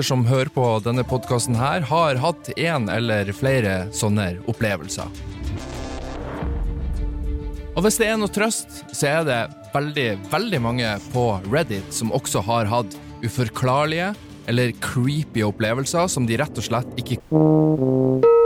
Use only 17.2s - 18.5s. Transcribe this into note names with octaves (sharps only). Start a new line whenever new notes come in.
D#3
C3
A#4